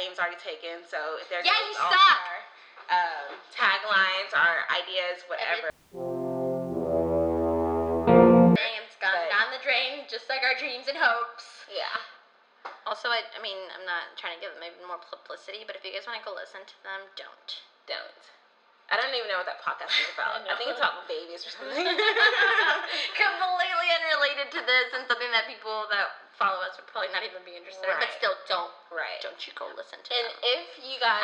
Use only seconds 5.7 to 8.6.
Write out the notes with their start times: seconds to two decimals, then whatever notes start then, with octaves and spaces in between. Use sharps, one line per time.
5.95 C3 F3 G4
6.69 E2
8.07 F3 A#3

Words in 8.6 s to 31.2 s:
Everything it's gone But- down the drain, just like our dreams and hopes. Yeah. Also, I, I mean, I'm not trying to give them even more publicity, but if you guys want to go listen to them, don't. Don't. I don't even know what that podcast is about. I I, think it's about babies or something. Completely unrelated to this and something that people that follow us would probably not even be interested in. But still, don't right. don't you go listen to it. And them. if you guys